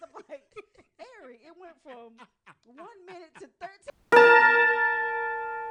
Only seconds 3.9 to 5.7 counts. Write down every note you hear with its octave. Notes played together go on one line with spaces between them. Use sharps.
A#4 A5